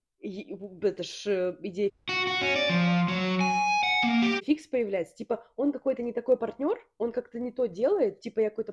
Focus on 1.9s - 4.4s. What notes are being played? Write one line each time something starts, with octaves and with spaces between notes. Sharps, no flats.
F#4
F#4
C#4
D5
F3
F#3
G#5
F#5
A#3
G4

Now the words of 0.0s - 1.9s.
и это ж э, идея